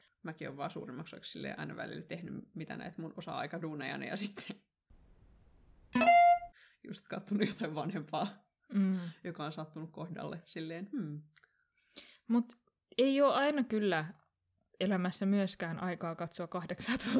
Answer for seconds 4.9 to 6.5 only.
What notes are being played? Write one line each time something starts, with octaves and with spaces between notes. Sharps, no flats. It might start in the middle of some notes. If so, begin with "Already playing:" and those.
B3
E5
F5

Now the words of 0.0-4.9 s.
Mäkin olen vaan suurimmaksi aina välillä tehnyt mitä näitä mun osa-aikaduunejani ja sitten